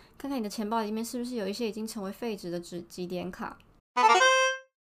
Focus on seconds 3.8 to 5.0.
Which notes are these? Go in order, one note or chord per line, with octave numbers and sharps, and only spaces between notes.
B3
A4
A#3
F#4
C5